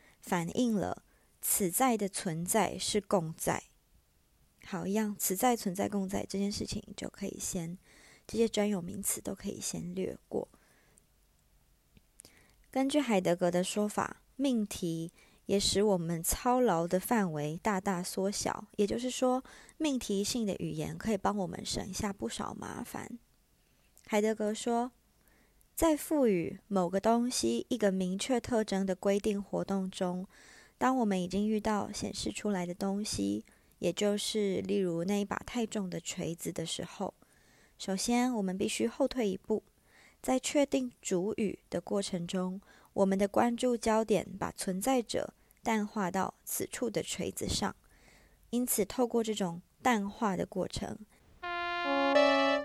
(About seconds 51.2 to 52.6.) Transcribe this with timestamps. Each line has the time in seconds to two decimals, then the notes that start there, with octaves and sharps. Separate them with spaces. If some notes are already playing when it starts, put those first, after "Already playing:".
51.44 F4
51.86 C#4
52.15 D5 E5